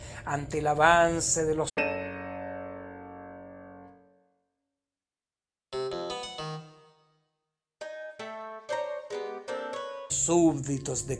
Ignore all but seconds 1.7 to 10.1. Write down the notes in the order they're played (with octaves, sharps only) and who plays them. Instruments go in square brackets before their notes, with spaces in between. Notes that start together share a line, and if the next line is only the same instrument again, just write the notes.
[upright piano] F#1 A4 A#6 D#7 E7
[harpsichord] C3
F2
B3
F#5
D#3
[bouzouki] D#4 G#5
A3 A4 E5 G5
D4 C5 C#5 A#5
G#3 B3 G4
A#3 C4 D4 A4
B4 C#5